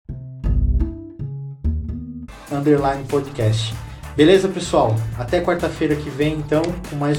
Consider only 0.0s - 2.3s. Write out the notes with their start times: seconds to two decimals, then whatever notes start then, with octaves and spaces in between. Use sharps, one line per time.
0.09 C3
0.44 G1 C2
0.79 D4 E4
1.19 C#3
1.64 D#2
1.88 D#2 B3